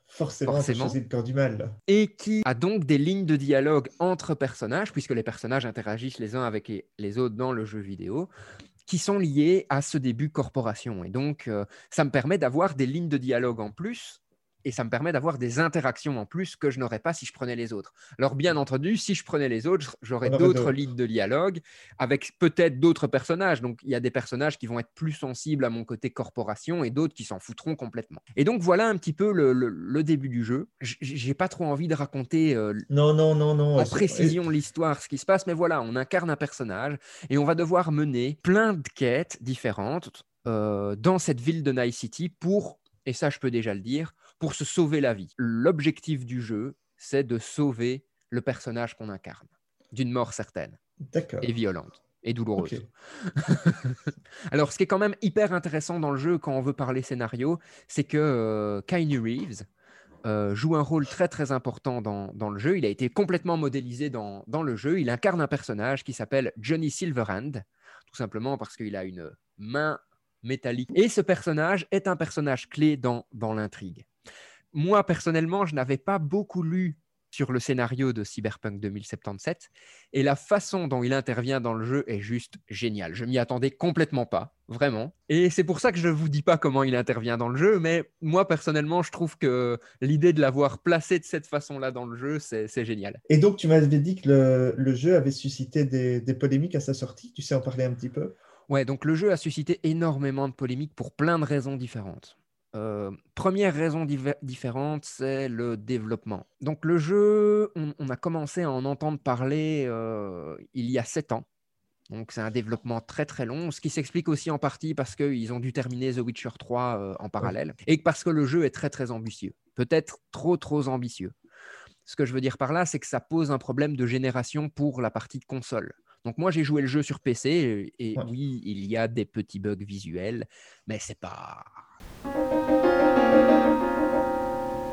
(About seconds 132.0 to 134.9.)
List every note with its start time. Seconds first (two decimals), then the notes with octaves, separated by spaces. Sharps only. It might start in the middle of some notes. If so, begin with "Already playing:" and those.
132.24 C#4
132.35 C4 D#4
132.51 C4 D#4
132.67 C4 D#4
132.83 C#4 F4
132.99 C4 D#4
133.16 A#3 C#4
133.32 C4 D#4
133.48 C4 D#4
133.64 C4 D#4
133.80 C#4 F4
133.97 C4 D#4
134.13 C4 D#4